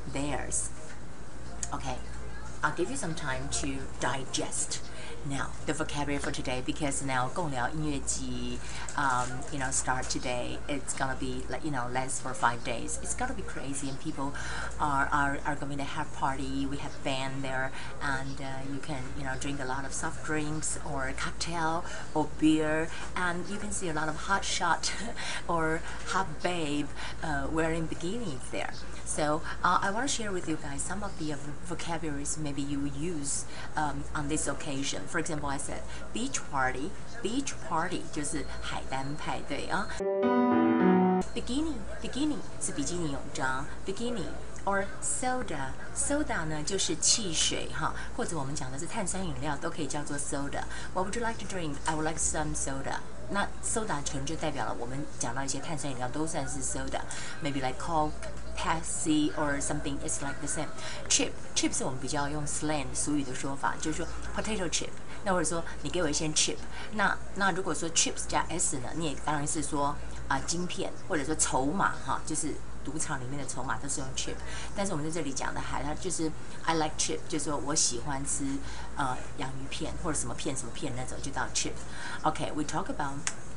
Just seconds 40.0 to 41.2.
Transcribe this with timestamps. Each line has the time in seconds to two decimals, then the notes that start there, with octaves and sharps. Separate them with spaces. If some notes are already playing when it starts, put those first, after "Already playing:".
Already playing: G3
40.23 B3
40.51 A2
40.80 F#3